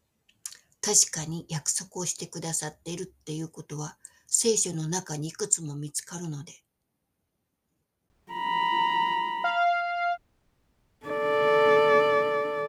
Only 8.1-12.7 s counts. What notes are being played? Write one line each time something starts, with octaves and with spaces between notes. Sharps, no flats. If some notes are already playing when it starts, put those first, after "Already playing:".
A#5 B5
F5
A4 D5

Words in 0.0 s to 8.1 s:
確かに約束をしてくださっているっていうことは聖書の中にいくつも見つかるので。